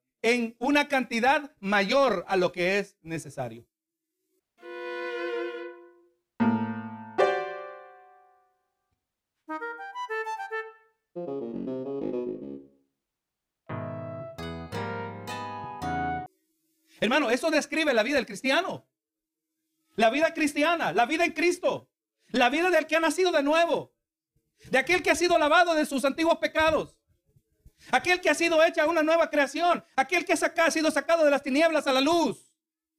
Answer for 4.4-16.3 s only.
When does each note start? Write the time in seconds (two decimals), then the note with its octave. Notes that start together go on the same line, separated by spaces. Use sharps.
4.63 F4 B4
6.40 A2 A#3
7.18 F#4 G4 C5 D5
9.48 D#4
9.61 A#4
9.78 G5
9.94 B5
10.09 A4
10.25 A5
10.38 G5
10.51 A4
11.16 F3
11.27 C#3
11.41 A#2
11.53 F#1
11.67 C3
11.85 C#3
12.01 G#1
12.12 B2
12.26 G#1
12.42 C#2
13.69 G#2 B2 D#3 E5
14.38 E2 B3 G#4 F#5
14.72 G#2 F3 G3 A#3 G4 A#4
15.27 B3 D#5 G#5 A5
15.82 E2 C#3 C#4 D#4 F#5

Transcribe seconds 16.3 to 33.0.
Hermano, eso describe la vida del cristiano. La vida cristiana, la vida en Cristo. La vida del que ha nacido de nuevo. De aquel que ha sido lavado de sus antiguos pecados. Aquel que ha sido hecha una nueva creación. Aquel que ha sido sacado de las tinieblas a la luz.